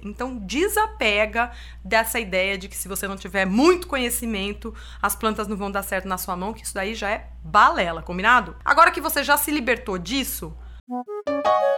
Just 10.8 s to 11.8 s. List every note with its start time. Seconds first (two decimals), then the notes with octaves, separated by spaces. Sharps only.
10.89 B3
11.07 G#4
11.27 C#4 D5
11.45 D#5 F#5 G#5 C#6
11.61 C#5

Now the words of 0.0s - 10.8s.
Então desapega dessa ideia de que se você não tiver muito conhecimento, as plantas não vão dar certo na sua mão, que isso daí já é balela, combinado? Agora que você já se libertou disso,